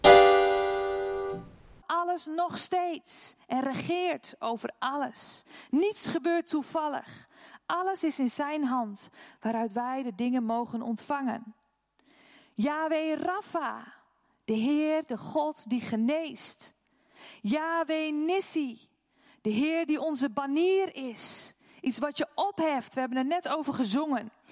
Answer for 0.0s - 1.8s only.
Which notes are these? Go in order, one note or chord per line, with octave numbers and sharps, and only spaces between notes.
D4 G4 G#4 B4 D5 F5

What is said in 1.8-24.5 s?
alles nog steeds en regeert over alles. Niets gebeurt toevallig. Alles is in zijn hand, waaruit wij de dingen mogen ontvangen. Yahweh Rapha, de Heer, de God die geneest. Yahweh Nissi, de Heer die onze banier is. Iets wat je opheft. We hebben er net over gezongen.